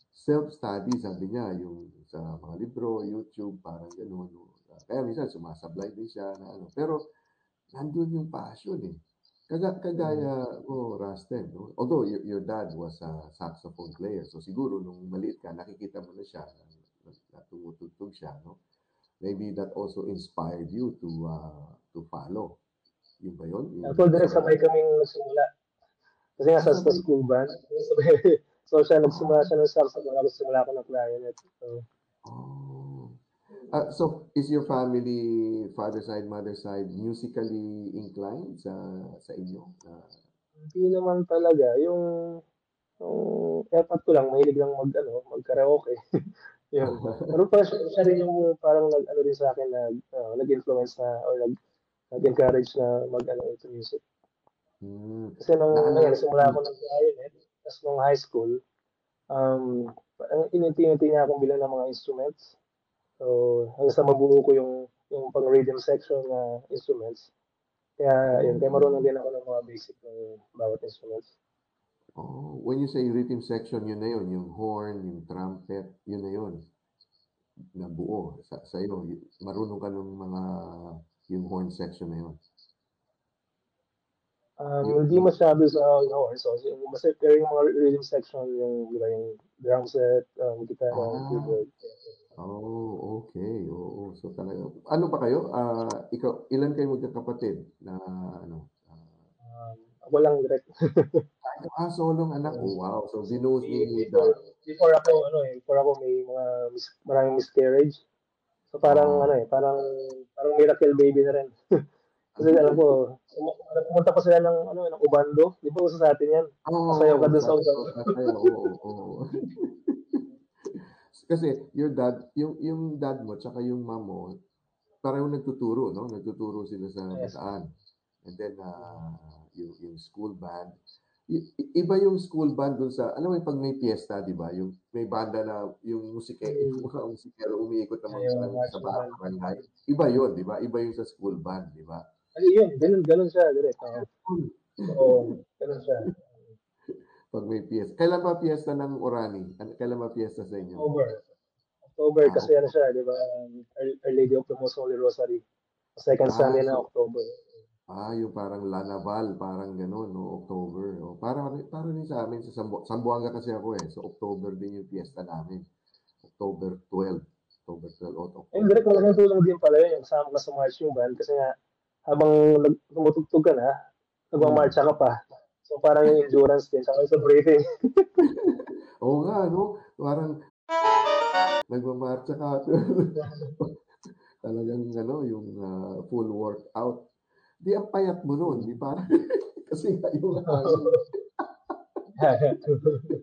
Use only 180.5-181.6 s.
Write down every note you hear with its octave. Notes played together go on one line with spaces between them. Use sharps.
E4
G#4 A4 B5
D5 D#5 A#5
A#4
C#4 F#5 A#5
D5 A#5